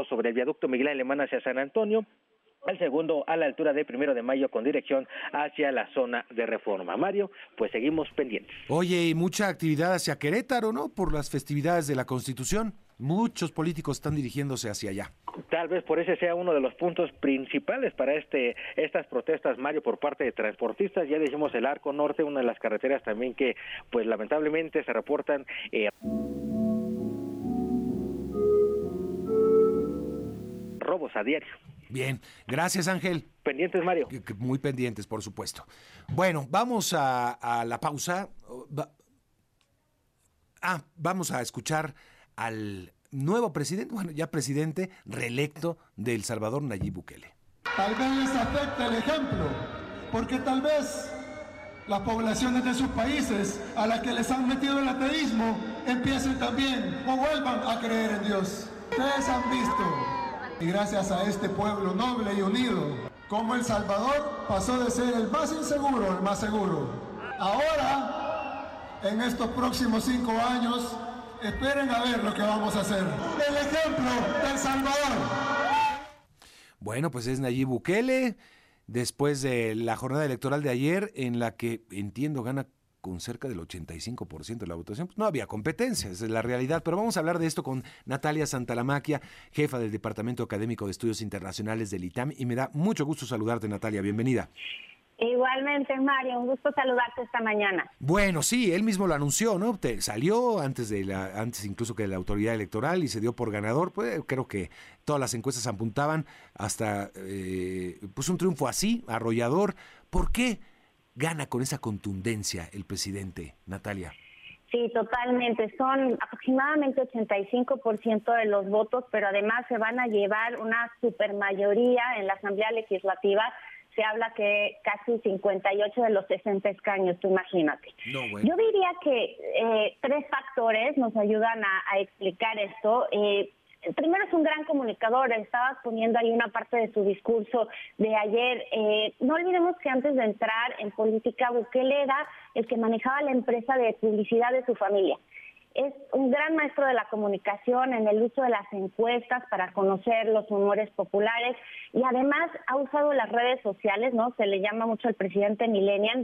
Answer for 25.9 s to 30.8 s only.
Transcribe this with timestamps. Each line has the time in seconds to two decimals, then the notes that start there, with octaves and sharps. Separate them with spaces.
26.03 D2 C#3 G#3 A3 B3 F4
26.49 A2 F#3 A3 B3
26.95 A2 G#3 C#4 F4
27.42 D2 C#3 F#3 A3 B3
27.88 C#2 B2 F#3 C#4 F4
28.34 A2 G#3 B3 F4 G#4
28.80 F2 C#3 F#3 A3 F4
29.27 B2 F#3 A3 C#4 F4 A4
29.73 D2 D3 F3 B3
30.19 A2 F#3 B3